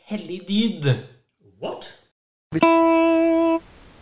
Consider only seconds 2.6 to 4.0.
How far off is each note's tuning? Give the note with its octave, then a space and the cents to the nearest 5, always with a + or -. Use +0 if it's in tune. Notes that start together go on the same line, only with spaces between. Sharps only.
E4 +0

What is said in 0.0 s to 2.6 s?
hellig dyd. What? Vi